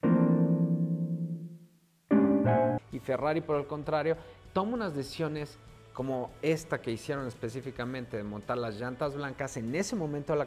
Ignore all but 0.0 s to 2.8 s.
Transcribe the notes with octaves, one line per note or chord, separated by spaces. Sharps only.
E3 F3 A3 A#3 C4 D4
G#3 A3 C#4 D4 G4 D5
A#2 D4 C5 E5 F#5 G#5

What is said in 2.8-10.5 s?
Y Ferrari, por el contrario, toma unas decisiones como esta que hicieron específicamente de montar las llantas blancas en ese momento de la